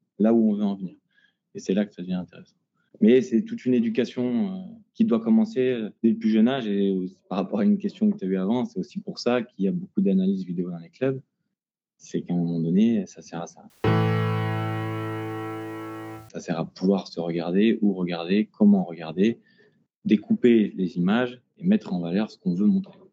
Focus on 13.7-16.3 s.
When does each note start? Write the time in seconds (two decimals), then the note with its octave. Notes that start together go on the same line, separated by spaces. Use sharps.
13.84 A2 E3